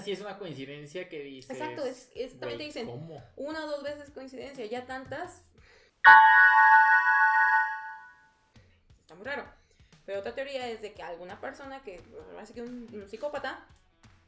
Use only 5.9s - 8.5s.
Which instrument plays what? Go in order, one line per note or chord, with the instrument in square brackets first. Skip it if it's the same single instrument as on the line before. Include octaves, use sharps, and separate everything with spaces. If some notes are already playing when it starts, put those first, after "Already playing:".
[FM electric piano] A5 B5 C#6 F#6 G#6 A#6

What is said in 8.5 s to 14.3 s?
está muy raro. Pero otra teoría es de que alguna persona que, así que un, un psicópata,